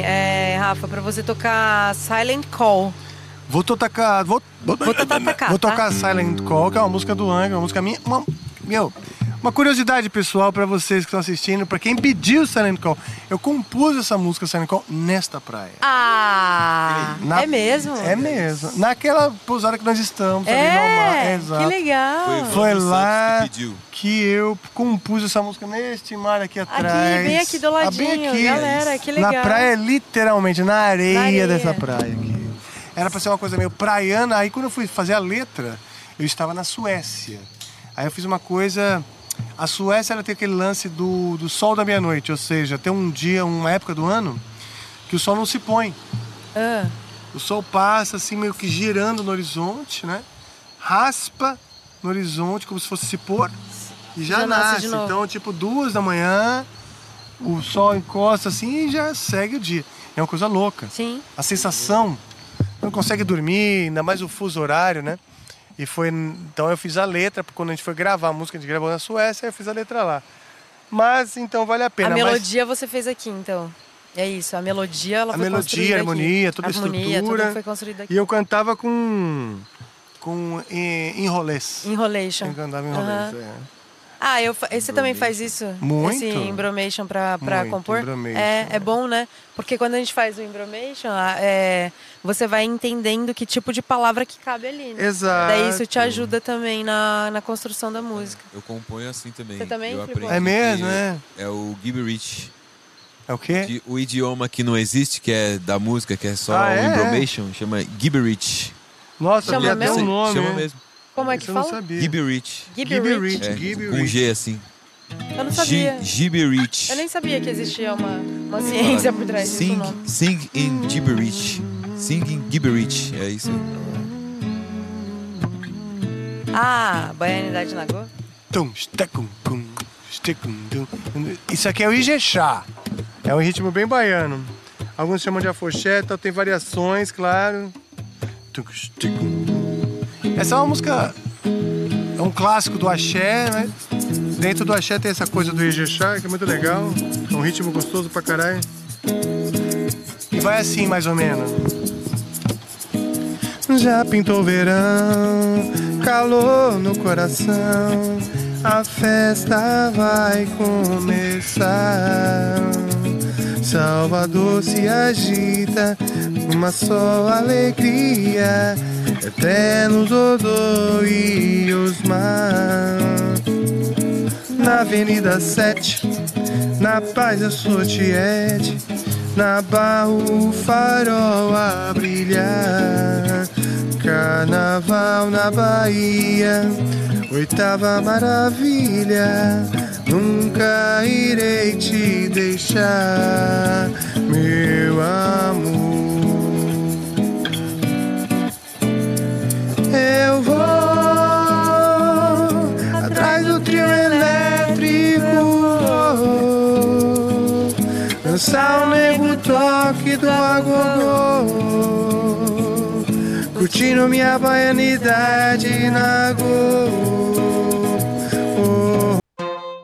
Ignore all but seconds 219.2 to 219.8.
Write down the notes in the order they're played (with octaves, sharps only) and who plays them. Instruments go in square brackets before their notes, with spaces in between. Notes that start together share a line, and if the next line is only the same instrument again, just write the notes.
[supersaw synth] F3 [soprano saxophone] C5
[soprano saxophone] C5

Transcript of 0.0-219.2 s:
é, Rafa, pra você tocar Silent Call. Vou tocar. Vou, vou, Vou tocar, tocar, vou tá? tocar Silent Call, que é uma música do Angra, uma música minha. Uma, meu, uma curiosidade pessoal pra vocês que estão assistindo, pra quem pediu Silent Call. Eu compus essa música Silent Call nesta praia. Ah! Na- é mesmo? É mesmo. Naquela pousada que nós estamos ali no mar. É, Exato. que legal. Foi, Foi lá que pediu. que eu compus essa música neste mar aqui atrás. bem aqui do Ah, ladinho, bem aqui. galera, que legal. Na praia, literalmente, na areia, Na areia. dessa praia aqui. Era pra ser uma coisa meio praiana. Aí quando eu fui fazer a letra, eu estava na Suécia. Aí eu fiz uma coisa. A Suécia ela tem aquele lance do, do sol da meia-noite, ou seja, tem um dia, uma época do ano que o sol não se põe. Ah, O sol passa assim meio que girando no horizonte, né? Raspa no horizonte como se fosse se pôr e já, Já nasce nasce. Então, tipo, duas da manhã, o sol encosta assim e já segue o dia. É uma coisa louca. sim. A sensação, não consegue dormir, ainda mais o fuso horário, né? E foi. Então eu fiz a letra, porque quando a gente foi gravar a música, a gente gravou na Suécia, eu fiz a letra lá. Mas então vale a A pena. mas- melodia você fez aqui, então. É isso, a melodia ela A foi melodia, construída a aqui. harmonia, toda a estrutura. tudo foi construído aqui. E eu cantava com. com enrolês. Enrolation. Eu cantava enrolês, é. Ah, eu, você também faz isso? Muito. Esse embromation pra, pra Muito, compor? embromation. É, é bom, né? Porque quando a gente faz o embromation, é, você vai entendendo que tipo de palavra que cabe ali, né? Exato. Daí isso te ajuda também na, na construção da música. Eu componho assim também. Você também, Eu Filipão? aprendi É mesmo, que é? É o Gibberish. É o quê? que o idioma que não existe, que é da música, que é só Ah, o é? embromation, chama Gibberish. Nossa, Chama mesmo? nome. Chama né? mesmo. Como é que Isso eu não fala? sabia. Gibberish. Gibberish? É, com G assim. Eu não sabia. Gi- Gibberish. Eu nem sabia que existia uma, uma ciência por trás disso, Sing, não. sing in gibberish. Sing in gibberish. É isso aí. Ah, Baianidade stecum, tum. Isso aqui é o Ijexá. É um ritmo bem baiano. Alguns chamam de afoxé, então tem variações, claro. Tum. Essa é uma música. É um clássico do axé, né? Dentro do axé tem essa coisa do Ijexá, que é muito legal. É um ritmo gostoso pra caralho. E vai assim, mais ou menos. Já pintou verão, calor no coração. A festa vai começar. Salvador se agita, uma só alegria. Eterno Dodô e Osmar. Na Avenida 7, na paz eu sou Tiete. Na barra o farol a brilhar. Carnaval na Bahia, oitava maravilha. Nunca irei te deixar, meu amor. Eu vou atrás do trio elétrico. Dançar o nego toque do agogô. Curtindo minha baianidade na go. Oh,